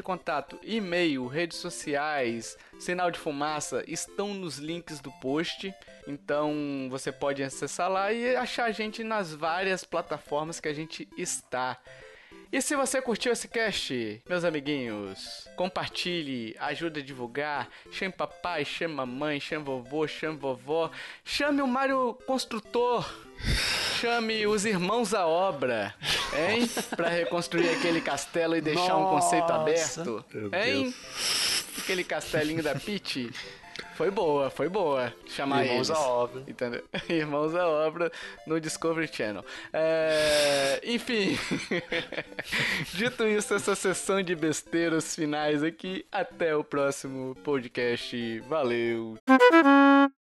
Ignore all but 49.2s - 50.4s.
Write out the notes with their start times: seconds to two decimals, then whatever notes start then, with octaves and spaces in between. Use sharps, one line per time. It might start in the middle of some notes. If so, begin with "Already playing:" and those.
49.28 C4
49.40 B4
49.52 E4
49.63 C#4